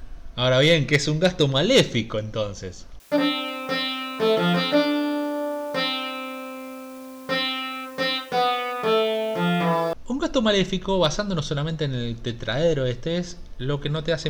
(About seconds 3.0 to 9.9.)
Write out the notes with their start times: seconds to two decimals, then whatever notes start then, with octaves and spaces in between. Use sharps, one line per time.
3.12 D4
3.18 C4
3.69 C4
4.20 A3
4.37 F3
4.54 C4
4.72 D4
5.74 C4
7.29 C4
7.98 C4
8.32 B3
8.83 A3
9.35 F3
9.60 E3